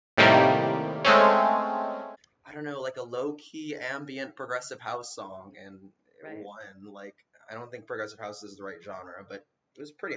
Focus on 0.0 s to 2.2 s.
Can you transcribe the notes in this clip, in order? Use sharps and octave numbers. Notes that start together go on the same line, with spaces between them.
A2 C3 D#3 G3 A#3
G#3 A3 C4 C#4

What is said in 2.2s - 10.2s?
I don't know like a low key ambient progressive house song and it Right. won like I don't think progressive house is the right genre but it was pretty